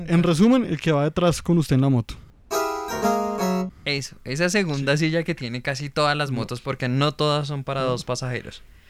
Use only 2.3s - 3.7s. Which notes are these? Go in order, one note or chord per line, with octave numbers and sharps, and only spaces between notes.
E4 G4 G#4 B4 E5 F5
D2 A#4 G5
G#3 A#3 G#4 F5
C#3 F#3 E5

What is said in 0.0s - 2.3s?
En resumen, el que va detrás con usted en la moto.